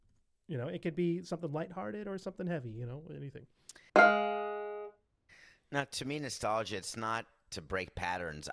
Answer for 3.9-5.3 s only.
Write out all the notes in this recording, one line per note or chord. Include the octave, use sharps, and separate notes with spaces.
G#3 F5